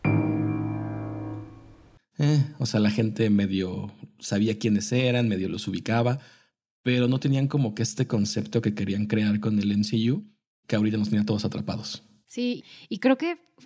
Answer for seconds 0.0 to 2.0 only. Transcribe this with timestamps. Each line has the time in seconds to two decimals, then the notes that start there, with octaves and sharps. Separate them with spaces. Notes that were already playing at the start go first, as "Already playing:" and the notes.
0.05 A1 D#3 D7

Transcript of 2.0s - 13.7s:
Eh, o sea, la gente medio sabía quiénes eran, medio los ubicaba, pero no tenían como que este concepto que querían crear con el MCU, que ahorita nos tenía todos atrapados. Sí, y creo que